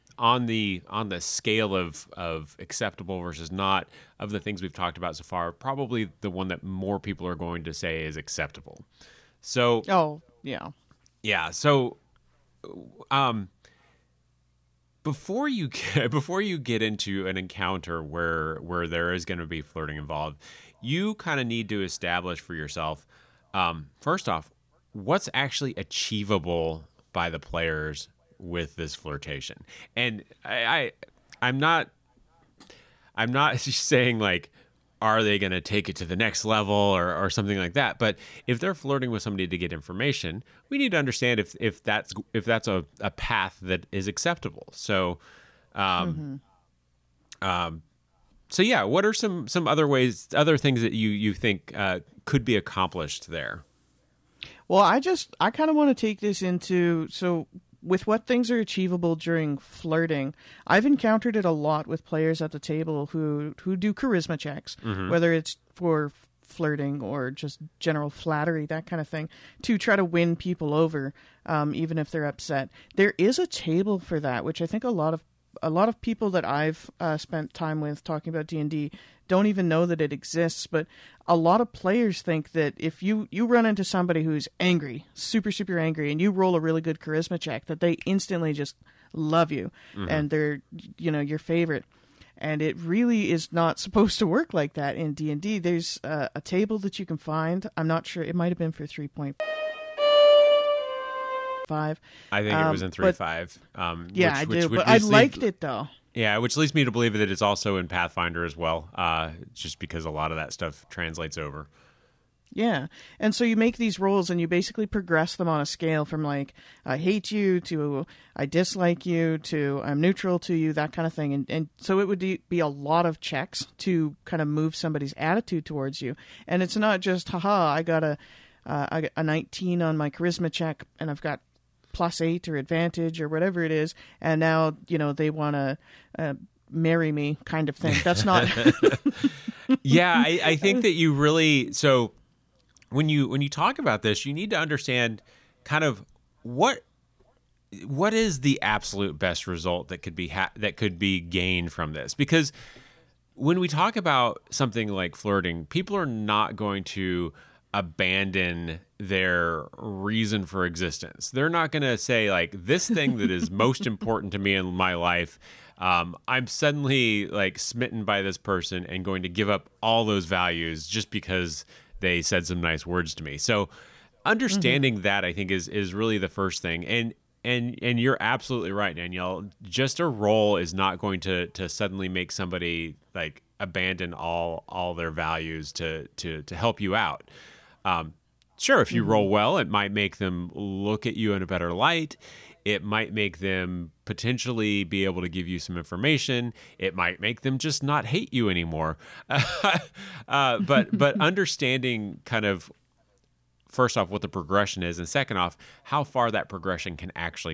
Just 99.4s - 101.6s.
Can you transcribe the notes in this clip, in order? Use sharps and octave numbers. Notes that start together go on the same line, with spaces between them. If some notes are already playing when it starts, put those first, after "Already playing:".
Already playing: D#5
D5
C5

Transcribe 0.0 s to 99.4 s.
on the on the scale of of acceptable versus not of the things we've talked about so far, probably the one that more people are going to say is acceptable. So Oh, yeah. yeah, so um before you get before you get into an encounter where where there is going to be flirting involved, you kind of need to establish for yourself um first off what's actually achievable by the players with this flirtation. And I, I I'm not I'm not saying like are they going to take it to the next level or, or something like that but if they're flirting with somebody to get information we need to understand if, if that's if that's a, a path that is acceptable. So um, um, so yeah what are some some other ways other things that you you think uh, could be accomplished there? Well, I just I kind of want to take this into so with what things are achievable during flirting. I've encountered it a lot with players at the table who who do charisma checks, whether it's for flirting or just general flattery, that kind of thing, to try to win people over, um, even if they're upset. There is a table for that, which I think a lot of a lot of people that I've uh, spent time with talking about D and D don't even know that it exists. But a lot of players think that if you you run into somebody who's angry, super super angry, and you roll a really good charisma check, that they instantly just love you and they're you know your favorite. And it really is not supposed to work like that in D and D. There's uh, a table that you can find. I'm not sure. It might have been for 3.5.